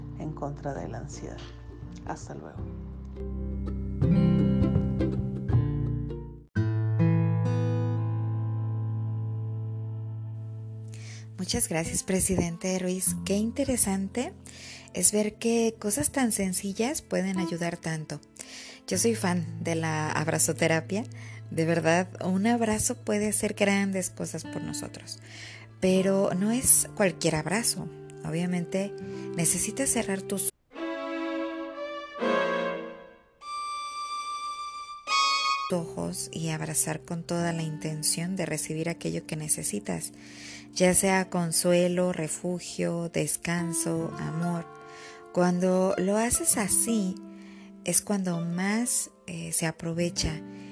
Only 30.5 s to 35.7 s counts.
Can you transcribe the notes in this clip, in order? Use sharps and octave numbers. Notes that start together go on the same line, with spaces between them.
C#4 E4 C#5
D5
F3 G#3 A#3 E4 C5 C#5
D6
C#6 D#6